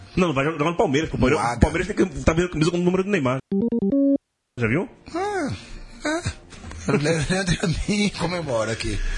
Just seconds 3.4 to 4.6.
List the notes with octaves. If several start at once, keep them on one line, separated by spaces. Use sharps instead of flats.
G3
A#3
A#3
G3
C#4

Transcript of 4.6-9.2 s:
já viu? Ah, ah. Leandro Amin comemora aqui.